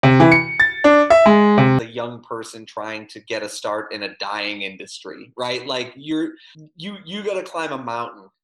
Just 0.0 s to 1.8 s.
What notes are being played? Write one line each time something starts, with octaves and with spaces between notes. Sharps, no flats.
C3
E3
C#7
A6
D4
E5
G#3
C3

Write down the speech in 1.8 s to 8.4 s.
a young person trying to get a start in a dying industry, right? Like you're you you got to climb a mountain